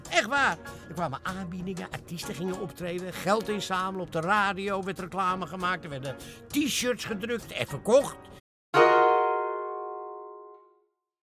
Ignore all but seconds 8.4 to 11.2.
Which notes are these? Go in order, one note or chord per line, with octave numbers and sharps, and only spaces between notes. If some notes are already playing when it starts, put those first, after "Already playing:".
F4 F#4 G#4 A#4 D#5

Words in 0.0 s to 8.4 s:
Echt waar. Er kwamen aanbiedingen, artiesten gingen optreden, geld inzamelen. Op de radio werd reclame gemaakt. Er werden t-shirts gedrukt en verkocht.